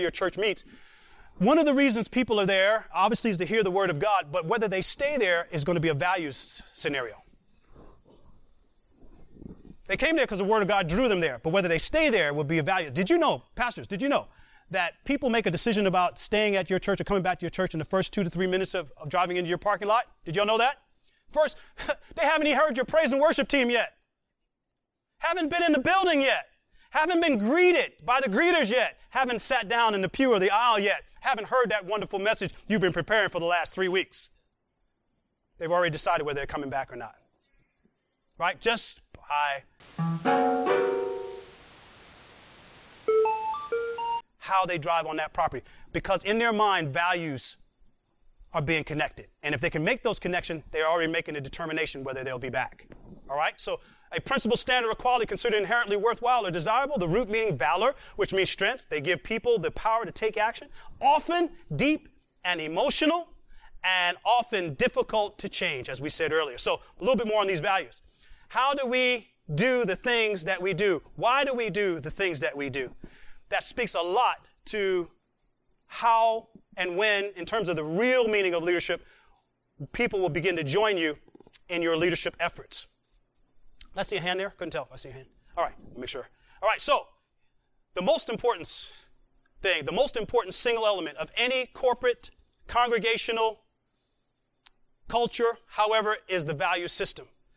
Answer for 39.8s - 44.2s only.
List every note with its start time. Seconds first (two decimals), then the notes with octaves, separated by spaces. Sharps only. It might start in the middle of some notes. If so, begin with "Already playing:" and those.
39.99 E3
40.25 B3 C4 A#4 C#5 F#5 G#5
40.66 F#4 G4 A#4 B4 D5
43.08 A4
43.25 A5
43.54 D6
43.72 A#4
43.98 A#5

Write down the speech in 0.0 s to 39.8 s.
your church meets, one of the reasons people are there, obviously, is to hear the Word of God, but whether they stay there is going to be a values scenario. They came there because the Word of God drew them there, but whether they stay there will be a value. Did you know, pastors, did you know that people make a decision about staying at your church or coming back to your church in the first two to three minutes of, of driving into your parking lot? Did y'all know that? First, they haven't even heard your praise and worship team yet. Haven't been in the building yet. Haven't been greeted by the greeters yet. Haven't sat down in the pew or the aisle yet. Haven't heard that wonderful message you've been preparing for the last three weeks. They've already decided whether they're coming back or not. Right? Just by